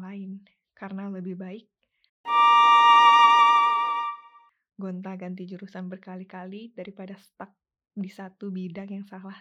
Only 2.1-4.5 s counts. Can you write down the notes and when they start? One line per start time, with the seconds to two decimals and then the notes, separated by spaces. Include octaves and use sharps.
2.29 A#5 D6